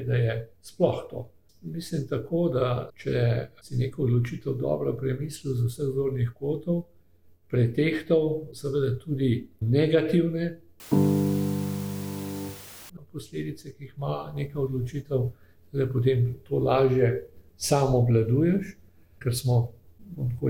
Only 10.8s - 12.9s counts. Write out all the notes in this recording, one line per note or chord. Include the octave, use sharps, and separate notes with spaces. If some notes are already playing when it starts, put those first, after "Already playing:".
G2 D3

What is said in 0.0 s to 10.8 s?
da je sploh to. Mislim tako, da če si neko odločitev dobro premislil z vseh zornih kotov, pretehtal, seveda tudi negativne